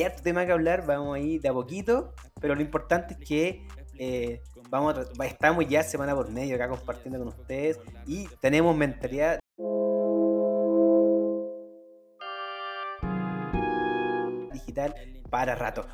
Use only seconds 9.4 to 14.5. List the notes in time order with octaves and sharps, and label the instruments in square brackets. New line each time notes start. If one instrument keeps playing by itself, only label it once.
[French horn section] G#3 E4 C5
[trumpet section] G4 D5 D6 [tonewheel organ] F5 F6 G6
[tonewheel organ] C3 D#3 [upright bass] F#3 [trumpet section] B3 F4 G#4
[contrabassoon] B2 [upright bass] G3 D#4 [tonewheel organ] F4 G4 A#4 [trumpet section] G#5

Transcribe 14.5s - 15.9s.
digital para rato.